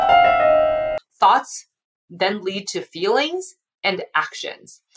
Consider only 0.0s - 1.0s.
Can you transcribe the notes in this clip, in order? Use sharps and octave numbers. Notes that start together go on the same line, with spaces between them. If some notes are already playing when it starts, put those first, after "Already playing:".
Already playing: E5 F#5 G5
F5
E5
D#5